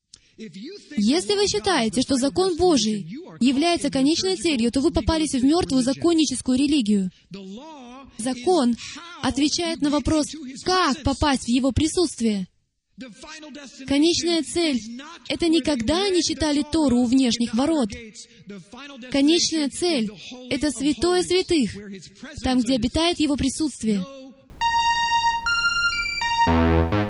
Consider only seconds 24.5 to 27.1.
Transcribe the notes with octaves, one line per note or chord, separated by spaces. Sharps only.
A#5
A#5
A#5
F6
D7
A#5
E2
G#2